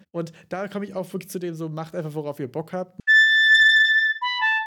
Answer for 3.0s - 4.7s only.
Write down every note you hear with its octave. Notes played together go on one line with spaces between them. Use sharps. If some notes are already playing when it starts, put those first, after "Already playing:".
A6
B5
A5